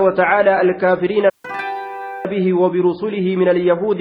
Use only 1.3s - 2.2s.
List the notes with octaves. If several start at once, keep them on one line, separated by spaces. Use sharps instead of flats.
G4 B4 G5 A5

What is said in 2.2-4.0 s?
به وبرسله من اليهود